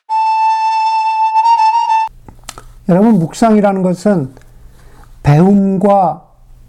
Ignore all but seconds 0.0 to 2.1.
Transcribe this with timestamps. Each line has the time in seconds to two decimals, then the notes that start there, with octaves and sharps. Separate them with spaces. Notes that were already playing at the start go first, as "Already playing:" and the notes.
0.09 A5
1.34 A5
1.43 A#5
1.57 A5
1.72 A#5
1.88 A5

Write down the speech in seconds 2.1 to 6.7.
여러분 묵상이라는 것은 배움과